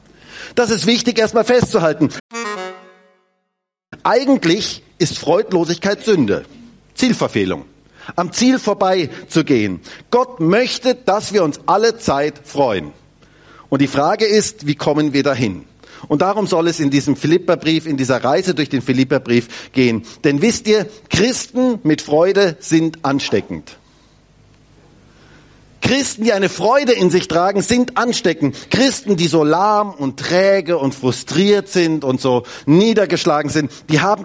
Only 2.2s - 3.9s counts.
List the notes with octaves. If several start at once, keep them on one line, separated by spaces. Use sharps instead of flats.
A#3
G#3
F#3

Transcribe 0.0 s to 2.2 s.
Das ist wichtig erstmal festzuhalten.